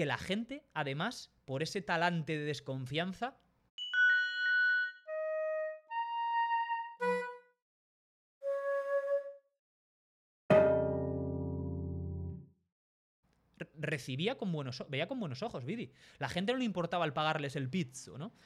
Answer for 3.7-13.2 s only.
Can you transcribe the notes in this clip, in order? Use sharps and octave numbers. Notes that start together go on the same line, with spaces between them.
F#7
F#6
A#6
A#6
A#6
D#5
A#5
F#3 B4
C#5
F2 C#3 G3 D#5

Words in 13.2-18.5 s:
re- recibía con buenos veía con buenos ojos, Vidi. La gente no le importaba el pagarles el pizzo, ¿no?